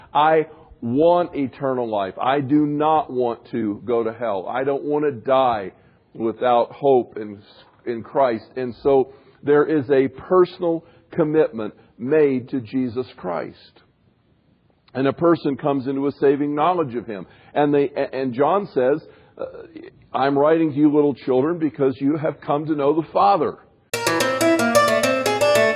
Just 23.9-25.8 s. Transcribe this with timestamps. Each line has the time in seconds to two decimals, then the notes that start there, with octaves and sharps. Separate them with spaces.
23.94 A#4
24.07 E3
24.20 C4
24.41 E4
24.59 A#3
24.75 D5
24.88 A3
25.03 C4
25.26 G#4
25.41 D4
25.55 A3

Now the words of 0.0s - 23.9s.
I want eternal life. I do not want to go to hell. I don't want to die without hope in, in Christ. And so there is a personal commitment made to Jesus Christ. And a person comes into a saving knowledge of Him. And they, and John says, uh, I'm writing to you little children because you have come to know the Father.